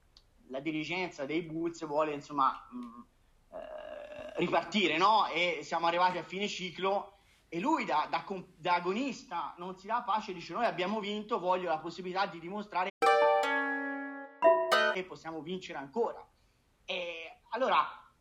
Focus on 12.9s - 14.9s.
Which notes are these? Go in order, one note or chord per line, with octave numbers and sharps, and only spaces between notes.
A#4 D5 G5
A5
C#4
F#4 E5 B5
A3 D#5 F#6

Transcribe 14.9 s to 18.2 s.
che possiamo vincere ancora. E allora